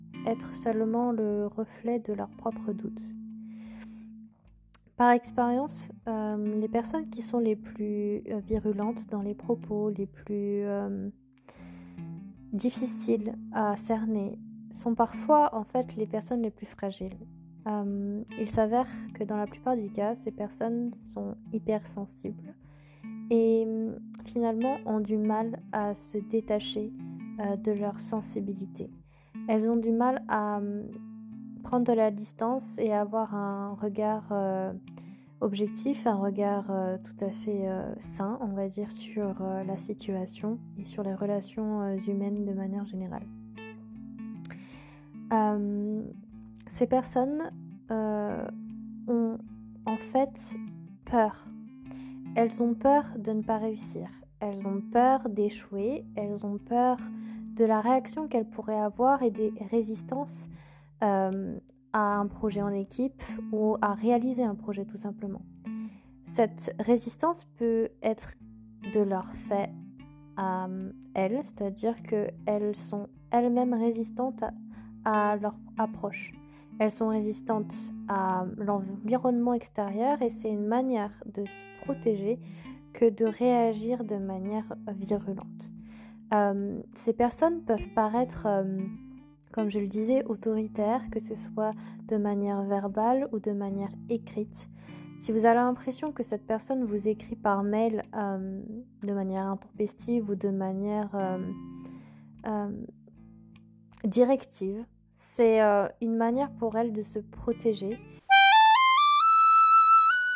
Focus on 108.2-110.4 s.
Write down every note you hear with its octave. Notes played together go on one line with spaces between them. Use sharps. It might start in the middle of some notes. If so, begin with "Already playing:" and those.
G5
A5
C6
D6
E6
F#6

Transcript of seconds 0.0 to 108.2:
être seulement le reflet de leurs propres doutes. Par expérience, euh, les personnes qui sont les plus euh, virulentes dans les propos, les plus euh, difficiles à cerner, sont parfois en fait les personnes les plus fragiles. il s'avère que dans la plupart des cas, ces personnes sont hypersensibles et finalement ont du mal à se détacher de leur sensibilité. Elles ont du mal à prendre de la distance et avoir un regard euh, objectif, un regard euh, tout à fait euh, sain, on va dire, sur la situation et sur les relations humaines de manière générale. ces personnes ont en fait peur. Elles ont peur de ne pas réussir. Elles ont peur d'échouer. Elles ont peur de la réaction qu'elles pourraient avoir et des résistances euh, à un projet en équipe ou à réaliser un projet tout simplement. Cette résistance peut être de leur fait à elles, c'est-à-dire qu'elles sont elles-mêmes résistantes à, leur approche. Elles sont résistantes à l'environnement extérieur et c'est une manière de se protéger que de réagir de manière virulente. Euh, ces personnes peuvent paraître euh, comme je le disais, autoritaire, que ce soit de manière verbale ou de manière écrite. Si vous avez l'impression que cette personne vous écrit par mail euh, de manière intempestive ou de manière euh, euh, directive, c'est une manière pour elle de se protéger,